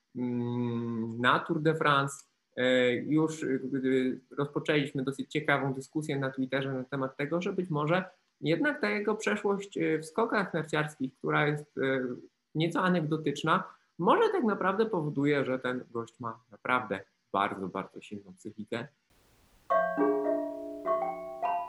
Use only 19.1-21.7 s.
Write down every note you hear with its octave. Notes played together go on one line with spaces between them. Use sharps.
C#5 E5 F5 C#6
D4 F4 G#4
F4 D#5 E5
F#4 E5 C#6
G5
F5 A5 B5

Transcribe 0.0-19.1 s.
mm, na Tour de France. Już rozpoczęliśmy dosyć ciekawą dyskusję na Twitterze na temat tego, że być może jednak ta jego przeszłość e, w skokach narciarskich, która jest e, nieco anegdotyczna, może tak naprawdę powoduje, że ten gość ma naprawdę bardzo, bardzo silną psychikę.